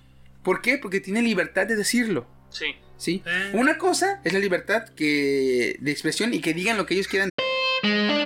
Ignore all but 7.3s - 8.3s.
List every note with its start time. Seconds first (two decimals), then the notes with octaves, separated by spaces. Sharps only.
7.39 C5
7.84 G#3
8.09 D4